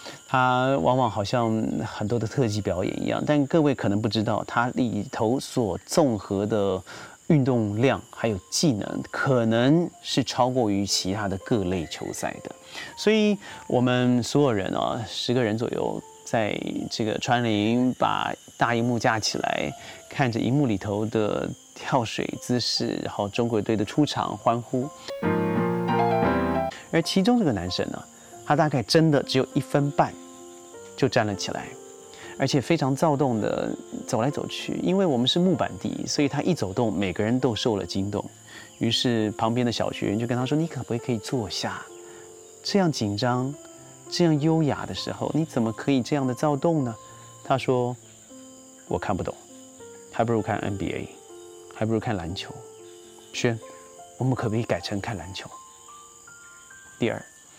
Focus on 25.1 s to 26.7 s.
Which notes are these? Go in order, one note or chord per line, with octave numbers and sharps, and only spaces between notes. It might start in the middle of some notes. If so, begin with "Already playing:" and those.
Already playing: C#5
G#2 F3 A#3
A#2 F3 A#3
A#2 F3 A#3 G5 A#5
F5 G#5
E5 G5
E2 E3 G3 C4
E5 G5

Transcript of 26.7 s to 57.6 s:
而其中这个男生呢，他大概真的只有一分半就站了起来，而且非常躁动的走来走去。因为我们是木板地，所以他一走动，每个人都受了惊动。于是旁边的小学员就跟他说：“你可不可以坐下？这样紧张、这样优雅的时候，你怎么可以这样的躁动呢？”他说：“我看不懂，还不如看 NBA，还不如看篮球。”轩，我们可不可以改成看篮球？第二，